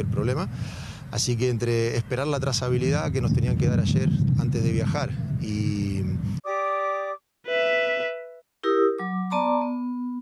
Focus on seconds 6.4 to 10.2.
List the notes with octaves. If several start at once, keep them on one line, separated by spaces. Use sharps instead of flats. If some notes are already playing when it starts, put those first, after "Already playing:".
G4 D5 D6 D#6
B4 E5
E4 G4 A#4 D#6 E6
F#3 D6
B3 D5 A5 A#5 C6 D6
B3